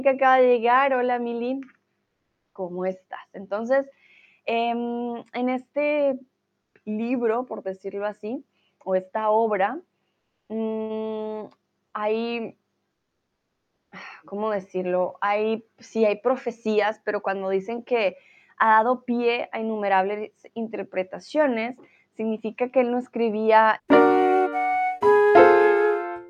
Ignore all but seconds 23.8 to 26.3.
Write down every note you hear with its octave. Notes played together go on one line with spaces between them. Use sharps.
D4 F#4 A#4 D5
F#5
G#4 B5
F4 A4 C5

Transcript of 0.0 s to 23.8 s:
que acaba de llegar. Hola Mili, ¿cómo estás? Entonces, em, en este libro, por decirlo así, o esta obra, mmm, hay ¿cómo decirlo? Hay, sí hay profecías, pero cuando dicen que ha dado pie a innumerables interpretaciones, significa que él no escribía